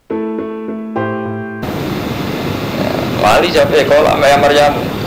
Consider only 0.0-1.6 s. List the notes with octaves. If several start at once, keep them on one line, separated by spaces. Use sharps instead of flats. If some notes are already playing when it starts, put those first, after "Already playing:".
A3 E4 A4
A3
A3
A2 G4 C5
A2